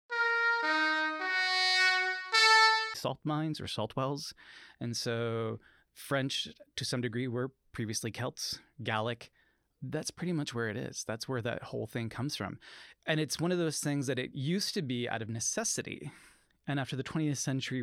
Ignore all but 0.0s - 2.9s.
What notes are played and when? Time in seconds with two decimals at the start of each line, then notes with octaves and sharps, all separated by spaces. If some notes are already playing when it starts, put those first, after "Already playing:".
0.11 A#4
0.63 D#4
1.21 F#4
2.33 A4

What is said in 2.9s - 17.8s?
salt mines or salt wells, and so French to some degree were previously Celts, Gallic. That's pretty much where it is. That's where that whole thing comes from. And it's one of those things that it used to be out of necessity. And after the 20th century,